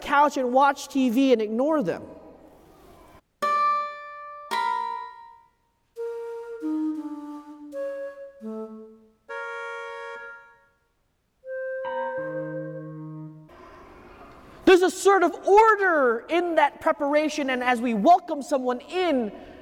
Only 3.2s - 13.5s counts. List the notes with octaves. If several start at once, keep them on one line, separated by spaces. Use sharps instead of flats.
D5
A#4 B5
A#4
D#4
D4
C#5
A3
A#4 C#5
C5
B3 A#5 B5
D#3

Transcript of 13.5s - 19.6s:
There's a sort of order in that preparation, and as we welcome someone in,